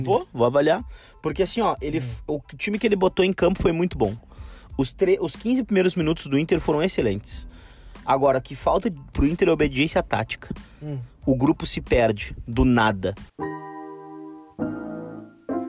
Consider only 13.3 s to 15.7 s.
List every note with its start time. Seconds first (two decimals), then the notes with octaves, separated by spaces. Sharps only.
13.39 D#3 G4 B5 A#6
14.59 A1 B3 D#4 F6
15.49 C4 E4 F4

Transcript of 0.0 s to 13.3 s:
Vou, vou avaliar. Porque assim, ó, ele, o time que ele botou em campo foi muito bom. Os, tre- os 15 primeiros minutos do Inter foram excelentes. Agora, que falta pro Inter é obediência tática. Hum. O grupo se perde do nada.